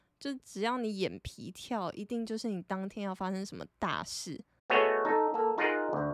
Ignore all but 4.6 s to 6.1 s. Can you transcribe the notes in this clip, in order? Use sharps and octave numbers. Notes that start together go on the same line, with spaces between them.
A3 B3 F#4 G#4 C#5 D#5
D#4 A4
A#3 A4
D#4 F4 G#4 A#4 D#5 F#5
D2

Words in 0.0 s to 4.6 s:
就只要你眼皮跳，一定就是你当天要发生什么大事，